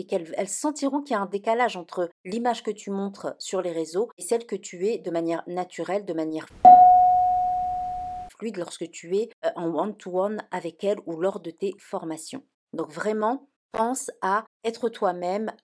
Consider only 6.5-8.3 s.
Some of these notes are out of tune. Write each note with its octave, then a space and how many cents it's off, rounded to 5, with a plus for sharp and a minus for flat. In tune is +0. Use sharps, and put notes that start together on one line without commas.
F#5 -25